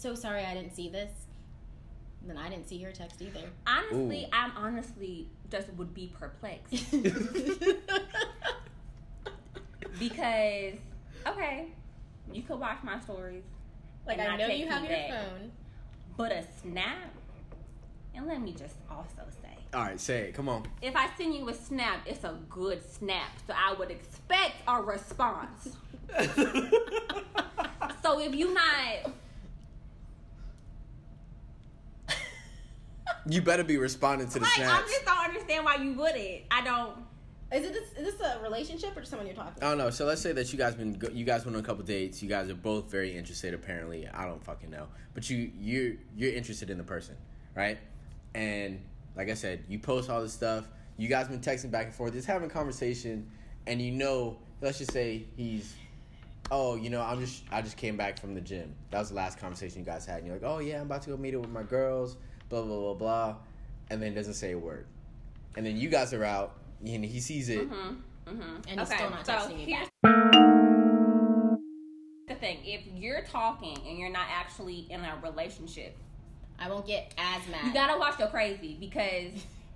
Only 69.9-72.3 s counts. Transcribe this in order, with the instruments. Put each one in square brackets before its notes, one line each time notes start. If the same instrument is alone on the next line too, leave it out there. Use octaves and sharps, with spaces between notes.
[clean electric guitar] A3 A#3
[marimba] D#4 F#5